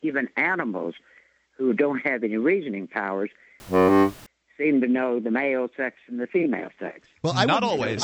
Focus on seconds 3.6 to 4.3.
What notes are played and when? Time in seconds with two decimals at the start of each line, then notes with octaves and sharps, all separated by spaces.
3.69 F#2
3.88 G2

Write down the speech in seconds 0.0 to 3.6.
even animals who don't have any reasoning powers,